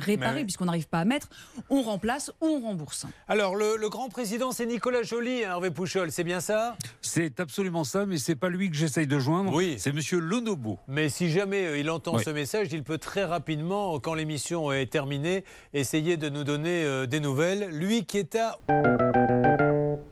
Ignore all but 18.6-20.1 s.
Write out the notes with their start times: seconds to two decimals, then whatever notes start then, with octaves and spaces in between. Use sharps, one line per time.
18.69 D3 G5
18.84 B2 F5
18.99 B2 E5
19.14 B2 G5
19.29 B2
19.44 D3 G5
19.59 D3 F5